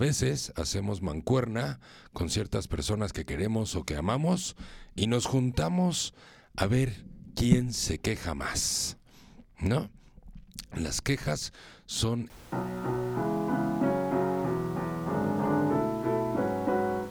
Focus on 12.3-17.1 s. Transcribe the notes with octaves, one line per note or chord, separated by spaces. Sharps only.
B1 B2 F#3
B1 B2 F#3
C#3 E3 G#3 B3
C#3 E3 G#3 B3
F#2 C#3 F#3 C#4
F#2 C#3 F#3 C#4
E2 B2 F#3
E2 B2 F#3
G#1 F#2 D3 G#3 D4
G#1 F#2 D3 G#3 D4
B2 A3 E4 A4
B2 A3 E4 A4
G#2 F#3 C#4 F#4 B4
G#2 F#3 C#4 F#4 B4